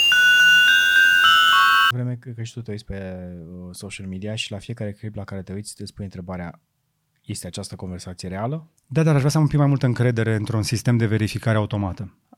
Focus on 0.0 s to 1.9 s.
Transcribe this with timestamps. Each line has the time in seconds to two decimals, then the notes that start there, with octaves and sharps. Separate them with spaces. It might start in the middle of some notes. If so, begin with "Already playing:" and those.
Already playing: F7
0.12 F#6
0.40 F#6
0.68 G6
0.96 G6
1.24 E6 F#7
1.53 C#6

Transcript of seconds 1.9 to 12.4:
vreme că, că și tu te uiți pe uh, social media și la fiecare clip la care te uiți te spui întrebarea este această conversație reală? Da, dar aș vrea să am un pic mai multă încredere într-un sistem de verificare automată.